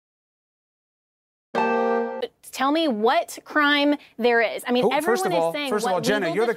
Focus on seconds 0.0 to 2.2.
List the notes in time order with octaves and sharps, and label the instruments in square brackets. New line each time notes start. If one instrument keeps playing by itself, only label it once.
[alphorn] A#3 [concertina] G4 [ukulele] C5 A5